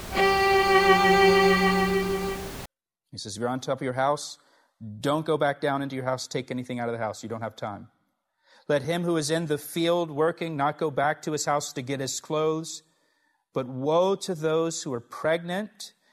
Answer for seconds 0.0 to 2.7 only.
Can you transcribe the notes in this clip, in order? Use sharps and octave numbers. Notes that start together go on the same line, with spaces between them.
F#3 G4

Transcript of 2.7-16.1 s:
He says, if you're on top of your house, don't go back down into your house, take anything out of the house. You don't have time. Let him who is in the field working not go back to his house to get his clothes. But woe to those who are pregnant